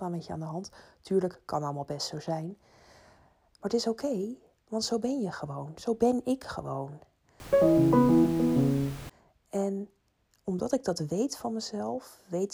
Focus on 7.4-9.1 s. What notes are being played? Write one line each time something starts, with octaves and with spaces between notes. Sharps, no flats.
C#5
E3 D#5
C#3
B3 B5
E3
E3
B3
C#3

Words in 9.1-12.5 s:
En omdat ik dat weet van mezelf, weet